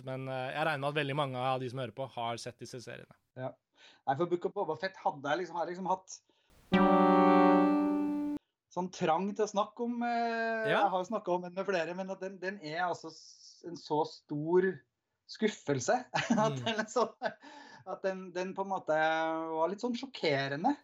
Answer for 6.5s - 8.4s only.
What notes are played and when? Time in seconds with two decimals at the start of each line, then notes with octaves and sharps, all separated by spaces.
6.74 F#3 G3 D4 G4